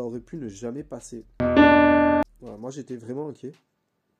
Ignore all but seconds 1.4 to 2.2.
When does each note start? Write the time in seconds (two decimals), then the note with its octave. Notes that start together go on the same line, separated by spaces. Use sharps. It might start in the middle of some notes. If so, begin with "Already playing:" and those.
Already playing: E2 B2
1.56 D4